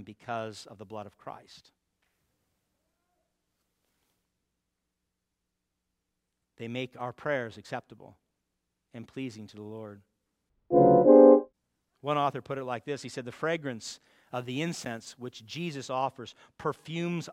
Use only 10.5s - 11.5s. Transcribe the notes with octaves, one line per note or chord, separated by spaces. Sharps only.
D2 C#3 F#3 F4 B4 C5
B3 D4 G4 G#4 C5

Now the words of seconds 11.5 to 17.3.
One author put it like this He said, The fragrance of the incense which Jesus offers perfumes